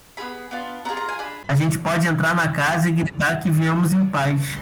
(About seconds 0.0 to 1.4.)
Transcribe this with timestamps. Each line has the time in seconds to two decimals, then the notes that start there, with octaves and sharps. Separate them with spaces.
0.17 B3 F4 G#4 B5
0.51 B3 D4 F4
0.85 B3 D4 F4 G#4 A#5
0.97 A#5
1.09 G#5
1.19 D4 G#4 B5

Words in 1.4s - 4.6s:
A gente pode entrar na casa e gritar que viemos em paz.